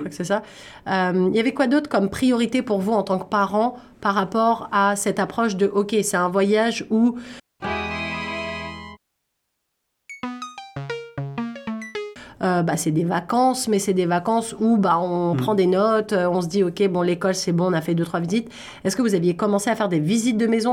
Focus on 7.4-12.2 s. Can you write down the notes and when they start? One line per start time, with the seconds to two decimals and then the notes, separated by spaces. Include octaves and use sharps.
7.62 E2 G#3 E4 F#4 G4 D#6
7.95 B5 C6
10.09 C#7
10.23 B3
10.42 D#6
10.58 G5
10.76 C#3
10.90 A#4
11.18 C#3
11.38 A#3
11.56 C#5
11.67 A3
11.82 B6
11.95 G#4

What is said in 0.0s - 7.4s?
crois que c'est ça. euh, Il y avait quoi d'autre comme priorité pour vous en tant que parent par rapport à cette approche de OK, c'est un voyage où